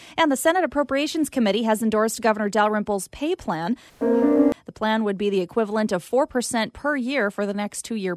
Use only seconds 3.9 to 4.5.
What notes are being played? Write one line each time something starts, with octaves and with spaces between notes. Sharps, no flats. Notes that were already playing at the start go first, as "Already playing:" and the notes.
A#3 C4
C4 D4
C#4